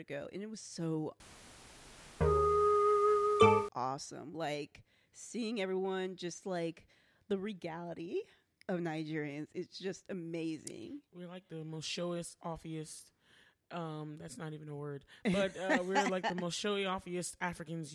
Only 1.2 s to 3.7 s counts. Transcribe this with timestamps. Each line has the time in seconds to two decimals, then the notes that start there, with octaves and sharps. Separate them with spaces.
2.21 D#2 G#4
3.40 G#2 A4 D6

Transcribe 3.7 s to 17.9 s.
awesome. Like seeing everyone just like the regality of Nigerians. It's just amazing. We're like the most showiest, offiest. Um, that's not even a word, but uh, we're like the most showy, offiest Africans